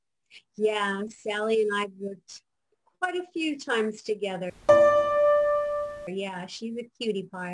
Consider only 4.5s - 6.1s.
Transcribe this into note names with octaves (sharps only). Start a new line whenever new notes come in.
D5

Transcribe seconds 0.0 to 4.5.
Yeah, Sally and I've worked quite a few times together.